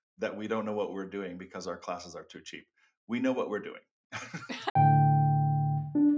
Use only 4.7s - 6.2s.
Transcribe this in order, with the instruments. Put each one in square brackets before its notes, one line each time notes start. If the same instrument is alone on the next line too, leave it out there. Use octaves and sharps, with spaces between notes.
[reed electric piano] A2 D3 G5
D4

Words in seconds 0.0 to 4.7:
that we don't know what we're doing because our classes are too cheap. We know what we're doing.